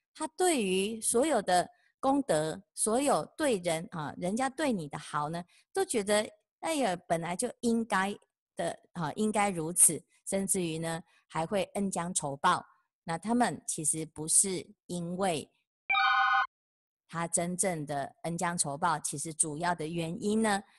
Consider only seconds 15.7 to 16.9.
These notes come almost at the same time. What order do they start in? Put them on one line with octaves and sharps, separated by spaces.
G5 D#6 F#6 C6